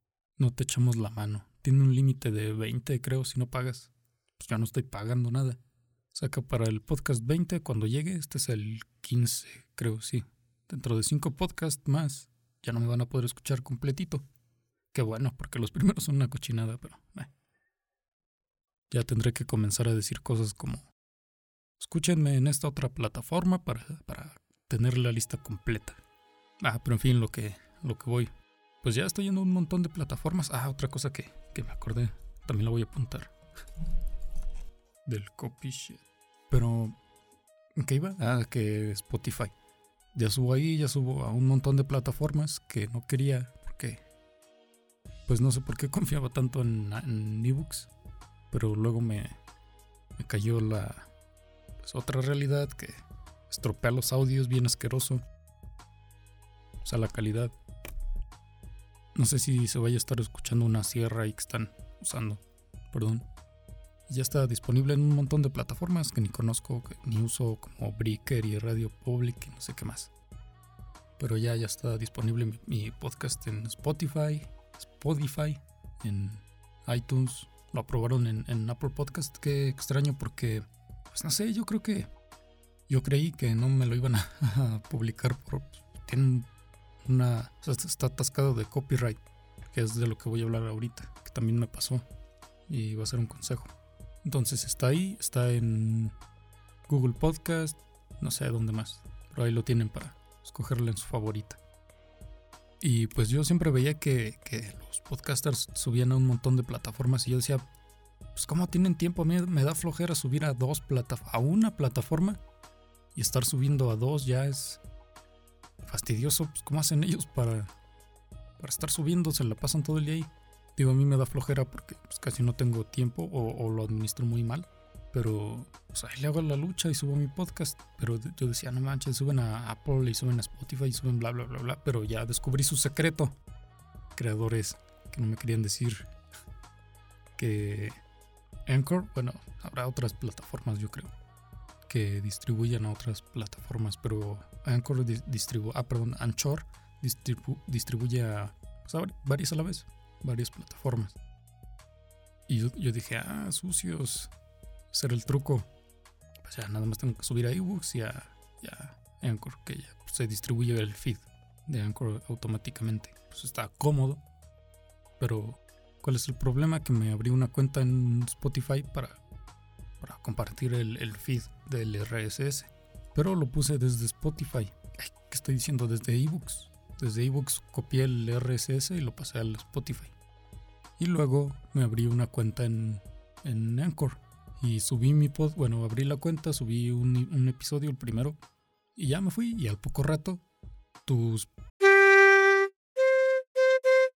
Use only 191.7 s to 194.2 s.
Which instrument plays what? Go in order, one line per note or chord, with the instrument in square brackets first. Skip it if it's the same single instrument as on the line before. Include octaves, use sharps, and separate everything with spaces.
[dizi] G4
C5
C5
C5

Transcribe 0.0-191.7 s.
No te echamos la mano. Tiene un límite de 20, creo, si no pagas. Pues ya no estoy pagando nada. Saca para el podcast 20 cuando llegue. Este es el 15, creo, sí. Dentro de 5 podcasts más, ya no me van a poder escuchar completito. Qué bueno, porque los primeros son una cochinada, pero. Eh ya tendré que comenzar a decir cosas como, escúchenme en esta otra plataforma para, para tener la lista completa. Ah, pero en fin, lo que, lo que voy. Pues ya estoy en un montón de plataformas. Ah, otra cosa que, que me acordé, también la voy a apuntar. Del copy shit. Pero, ¿qué iba? Ah, que Spotify. Ya subo ahí, ya subo a un montón de plataformas que no quería porque, pues no sé por qué confiaba tanto en, en ebooks pero luego me, cayó la pues, otra realidad que estropea los audios bien asqueroso. O sea, la calidad. No sé si se vaya a estar escuchando una sierra ahí que están usando. Perdón. Ya está disponible en un montón de plataformas que ni conozco, ni uso como Breaker y Radio Public y no sé qué más. Pero ya, ya está disponible mi, mi podcast en Spotify, Spotify, en iTunes, lo aprobaron en, Apple Podcast. Qué extraño porque, pues no sé, yo creo que yo creí que no me lo iban a, publicar por en una... Está atascado de copyright, que es de lo que voy a hablar ahorita, que también me pasó y va a ser un consejo. Entonces está ahí, está en Google Podcast, no sé dónde más, pero ahí lo tienen para escogerle en su favorita. Y pues yo siempre veía que, que, los podcasters subían a un montón de plataformas y yo decía, pues cómo tienen tiempo, a mí me da flojera subir a dos plataformas, a una plataforma y estar subiendo a dos ya es fastidioso, pues cómo hacen ellos para, para estar subiendo, se la pasan todo el día ahí. Digo, a mí me da flojera porque pues, casi no tengo tiempo o, lo administro muy mal. Pero pues, ahí le hago la lucha y subo mi podcast. Pero yo decía, no manches, suben a Apple y suben a Spotify y suben bla, bla, bla, bla. Pero ya descubrí su secreto. Creadores que no me querían decir que Anchor, bueno, habrá otras plataformas, yo creo, que distribuyan a otras plataformas. Pero Anchor distribuye, ah, perdón, Anchor distribuye a pues, varias a la vez varias plataformas. Y yo, dije, ah, sucios, ese era el truco. Pues ya nada más tengo que subir a ebooks y a, Anchor, que ya se distribuye el feed de Anchor automáticamente. Pues está cómodo. Pero, ¿cuál es el problema? Que me abrí una cuenta en Spotify para, para compartir el, el feed del RSS. Pero lo puse desde Spotify. Ay, ¿Qué estoy diciendo? Desde ebooks. Desde ebooks copié el RSS y lo pasé al Spotify. Y luego me abrí una cuenta en, en Anchor. Y subí mi pod, bueno, abrí la cuenta, subí un, episodio, el primero. Y ya me fui. Y al poco rato, tus